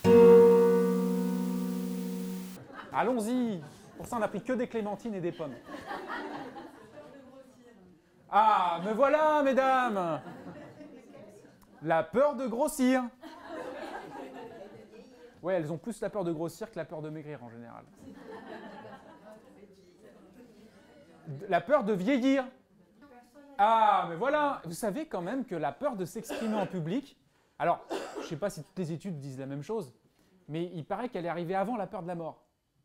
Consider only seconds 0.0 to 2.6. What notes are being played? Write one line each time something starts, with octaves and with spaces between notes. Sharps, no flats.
F#3 A#3 B3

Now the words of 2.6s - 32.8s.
allons-y. Pour ça, on n'a pris que des clémentines et des pommes. Ah, me voilà, mesdames La peur de grossir. Ouais, elles ont plus la peur de grossir que la peur de maigrir en général. La peur de vieillir. Ah, mais voilà Vous savez quand même que la peur de s'exprimer en public, alors, je ne sais pas si toutes les études disent la même chose, mais il paraît qu'elle est arrivée avant la peur de la mort.